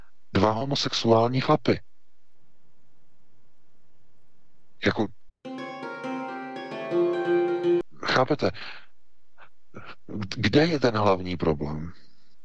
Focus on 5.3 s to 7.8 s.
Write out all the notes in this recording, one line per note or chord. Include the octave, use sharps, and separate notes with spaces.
C4
C#5
A#4
C4
G4
C#5
A3
F3
G5
F3
A#4
F3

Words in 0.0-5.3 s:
dva homosexuální chlapy. Jako,